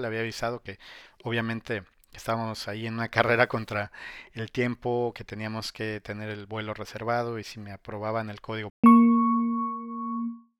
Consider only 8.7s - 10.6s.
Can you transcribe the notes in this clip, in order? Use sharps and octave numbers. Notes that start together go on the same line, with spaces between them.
A#3 C#6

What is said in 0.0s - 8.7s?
le había avisado que obviamente estábamos ahí en una carrera contra el tiempo que teníamos que tener el vuelo reservado y si me aprobaban el código